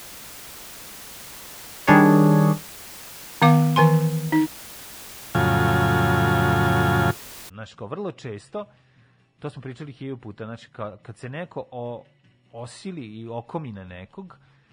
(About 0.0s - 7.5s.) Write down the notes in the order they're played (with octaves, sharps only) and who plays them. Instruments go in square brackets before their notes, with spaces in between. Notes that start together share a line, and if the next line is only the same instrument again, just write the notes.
[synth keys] D#3 G3 D4 G#4 C#5
[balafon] D#3 B3 F5 D6
D#3 E3 G#5 C6
D#4
[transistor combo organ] F2 A2 C#3 F#3 F4 G#5